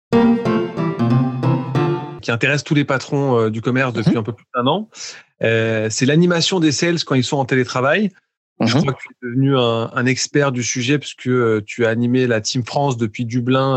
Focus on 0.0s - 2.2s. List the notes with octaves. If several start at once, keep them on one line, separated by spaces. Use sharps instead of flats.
G3 A#3
F3 A3
E3 G3
A#2
C3
C3 E3
D3 F3